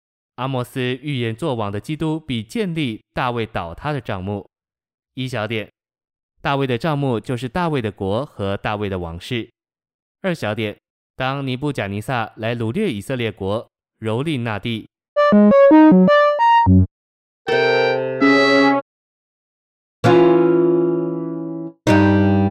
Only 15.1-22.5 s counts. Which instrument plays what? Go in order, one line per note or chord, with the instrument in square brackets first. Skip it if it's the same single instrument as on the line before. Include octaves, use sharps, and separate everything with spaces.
[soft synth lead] D5
G#3
C#5
D#4
F#3
D5
A#5
F#2
[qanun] C3 A4 [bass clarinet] A#4 [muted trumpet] G5
[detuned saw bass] C#4 [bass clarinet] G#4 [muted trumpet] E5
[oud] E3 C#4 F4
G2 G3 D#4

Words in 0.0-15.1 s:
阿莫斯预言作王的基督必建立大卫倒塌的帐幕。一小点，大卫的帐幕就是大卫的国和大卫的王室。二小点，当尼布甲尼撒来掳掠以色列国，蹂躏那地，